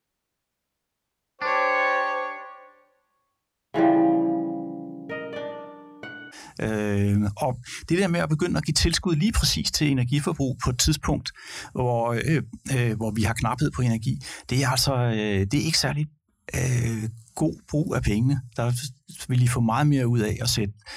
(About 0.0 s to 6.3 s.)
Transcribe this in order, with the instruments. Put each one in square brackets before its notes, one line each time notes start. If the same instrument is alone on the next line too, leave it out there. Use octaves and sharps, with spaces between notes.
[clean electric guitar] D4 [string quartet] G4 C#5 [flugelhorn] C5 [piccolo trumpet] C#6
[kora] C#3 E3 F3 G3
A#4 D#5
D4 D5
F#5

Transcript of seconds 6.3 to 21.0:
Øh, og det der med at begynde at give tilskud lige præcis til energiforbrug på et tidspunkt, hvor, øh, øh, hvor vi har knaphed på energi, det er altså øh, det er ikke særlig øh, god brug af pengene. Der vil I få meget mere ud af at sætte,